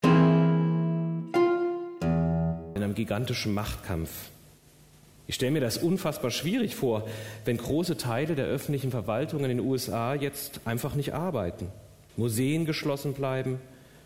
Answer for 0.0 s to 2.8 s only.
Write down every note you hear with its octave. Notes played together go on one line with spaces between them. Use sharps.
E3 A#3 C4 D#4 E4 G#4
F4 F5
E2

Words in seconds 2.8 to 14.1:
in einem gigantischen Machtkampf. Ich stelle mir das unfassbar schwierig vor, wenn große Teile der öffentlichen Verwaltung in den USA jetzt einfach nicht arbeiten. Museen geschlossen bleiben,